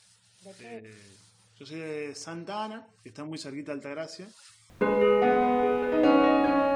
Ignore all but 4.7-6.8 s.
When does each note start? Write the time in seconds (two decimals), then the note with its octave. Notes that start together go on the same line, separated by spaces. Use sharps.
4.81 G#3 B4
5.01 G#4
5.22 B3 F#5
5.42 B4
5.63 G#4
5.83 B4
5.92 D#4
6.03 C#4 F#5
6.24 D#5
6.44 C#4 C#5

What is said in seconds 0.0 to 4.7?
¿De qué? Eh, yo soy de Santa Ana, que está muy cerquita de Altagracia,